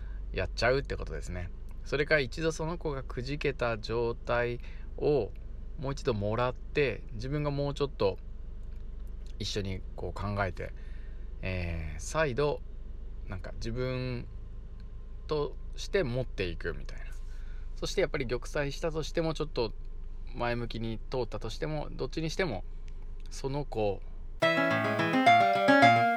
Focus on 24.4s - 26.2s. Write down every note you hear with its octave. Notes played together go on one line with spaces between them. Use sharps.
E3 E5
C#4
A2
G#3
E3
C4
A2 F5
G3
G3
C#4
A#2 F5
A#3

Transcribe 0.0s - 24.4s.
やっちゃうってことですね。それから一度その子がくじけた状態をもう一度もらって自分がもうちょっと一緒にこう考えて、えー、再度なんか自分として持っていくみたいなそしてやっぱり玉砕したとしてもちょっと前向きに通ったとしてもどっちにしてもその子